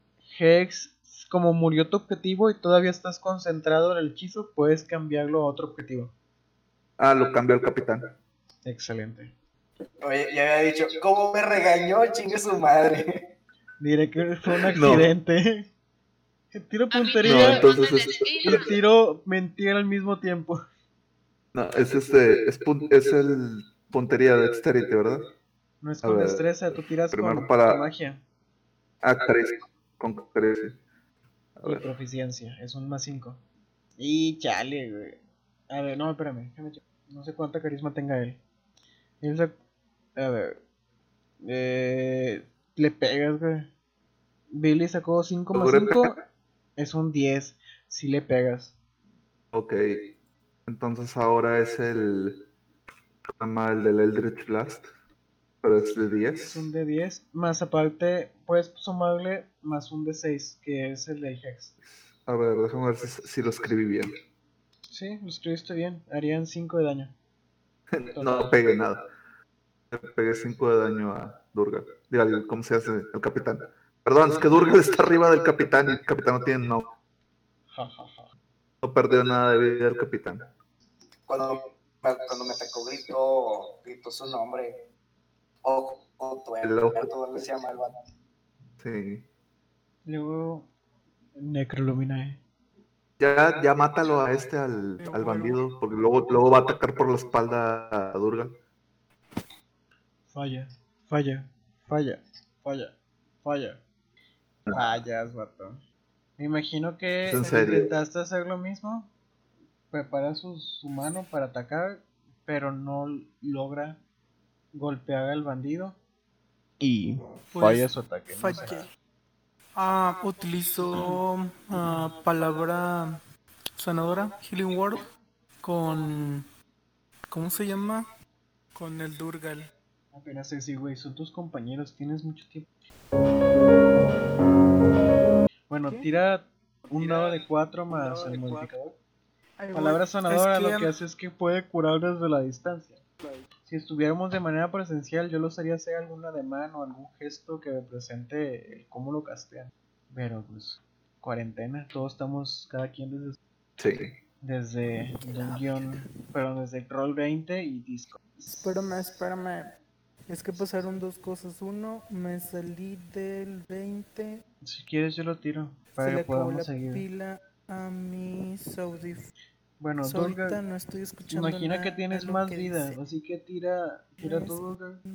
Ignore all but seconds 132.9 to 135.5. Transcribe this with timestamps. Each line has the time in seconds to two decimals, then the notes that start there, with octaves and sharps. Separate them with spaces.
133.12 C#2 C#5
133.41 C#5
133.55 C#3 G#3
133.61 C#5
133.68 A#4
133.96 F#1
134.39 F#2 F#3
134.80 C#2 A#4
134.96 D#5
135.09 C#5
135.22 C#3 G#3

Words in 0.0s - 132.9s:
Hex, como murió tu objetivo y todavía estás concentrado en el hechizo, puedes cambiarlo a otro objetivo. Ah, lo cambió el capitán. Excelente. Oye, ya había dicho, ¿cómo me regañó? Chingue su madre. Diré que fue un No. accidente. Tiro A mí puntería No, entonces es- y tiro mentira al mismo tiempo. No, es este, es, pun- es el puntería de Dexterity, ¿verdad? No es con ver, destreza, tú tiras primero con, para- magia Ah, 13. Con 13. A y ver. proficiencia. Es un más 5. Y chale, güey. A ver, no, espérame. No sé cuánta carisma tenga él. A ver. Eh, le pegas, güey. Billy sacó 5 más ¿Logré 5. Es un 10. Si le pegas. Ok. Entonces ahora es el. llama el del Eldritch Blast. Pero es de Es 10. un de 10. Más aparte, puedes sumarle más un de 6. Que es el del Hex. A ver, déjame ver si, si lo escribí bien. Sí, lo escribiste bien. Harían 5 de daño. No pegué nada. Le pegué 5 de daño a Durgal. Diga, ¿cómo se hace? El capitán. Perdón, es que Durgal está arriba del capitán y el capitán no tiene no. No perdió nada de vida el capitán. Cuando, cuando me atacó, gritó, gritó su nombre. O, o El ojo. todo se llama el vato. Sí. Luego, Necroluminae. Ya, ya mátalo a este, al, al bandido, porque luego, luego va a atacar por la espalda a Durgal. Falla, falla, falla, falla, falla. Fallas, vato. Me imagino que intentaste hacer lo mismo. Prepara su, su mano para atacar, pero no logra golpear al bandido. Y Pues, falla su ataque. no. Ah, utilizo ah, palabra sanadora, Healing Word, con. ¿Cómo se llama? Con el Durgal. Apenas sí, güey, son tus compañeros, tienes mucho tiempo.